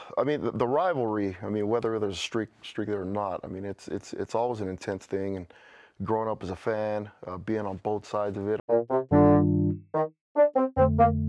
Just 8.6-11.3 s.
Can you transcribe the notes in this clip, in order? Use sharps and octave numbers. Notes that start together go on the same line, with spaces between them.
A#2
C3
G2 D3 D#3 G3 D4 F4
D#3
D4
C4
F2 D3 A3 C4
A#3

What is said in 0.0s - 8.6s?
I mean, the, the, rivalry. I mean, whether there's a streak streak there or not. I mean, it's it's it's always an intense thing. And growing up as a fan, uh, being on both sides of it.